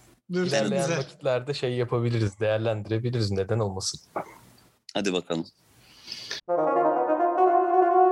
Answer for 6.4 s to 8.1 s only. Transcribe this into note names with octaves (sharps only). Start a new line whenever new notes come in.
F3
D#3
C#4
F4
D#4
B3
D#4
F4
F#4
F4
F#4
F4
F#4
F4
F#4